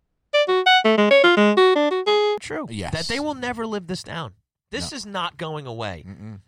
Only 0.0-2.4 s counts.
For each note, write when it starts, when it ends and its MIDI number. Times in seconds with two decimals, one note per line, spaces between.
0.34 0.43 74
0.48 0.60 66
0.66 0.79 78
0.85 0.93 57
0.98 1.07 56
1.11 1.20 73
1.24 1.33 65
1.37 1.52 56
1.57 1.71 66
1.76 1.90 62
1.91 2.01 66
2.07 2.34 68